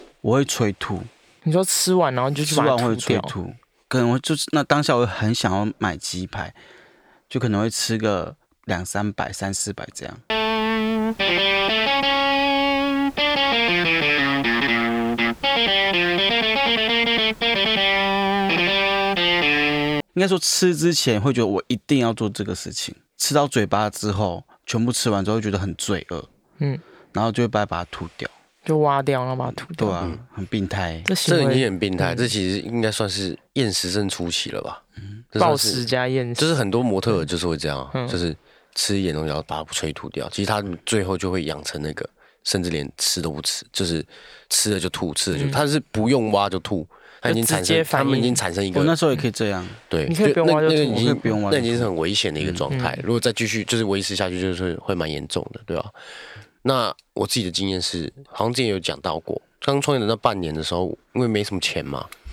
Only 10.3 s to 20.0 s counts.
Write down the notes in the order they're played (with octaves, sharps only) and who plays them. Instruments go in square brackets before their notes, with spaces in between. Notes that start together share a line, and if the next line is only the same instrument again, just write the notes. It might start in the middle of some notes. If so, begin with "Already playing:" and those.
Already playing: [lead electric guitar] A3
G3
F3
G3
A3
C#4
C#4
D4
C#4
A#3
F3
E3
D3
C#3
A#2
C#3
A#2
A#2
C#4
A#3
G3
F3
G3
A#3
A3
C#4
A#3
A3
A#3
A#3
A3
A#3
G3
A3
G3
E3
F3
G3
F3
D3